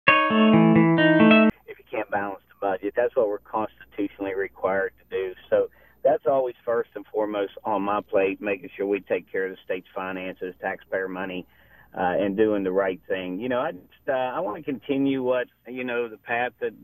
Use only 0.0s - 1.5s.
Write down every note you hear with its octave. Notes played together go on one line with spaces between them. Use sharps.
D#4 C#5
A3
E3
E3
D#4
A3
E5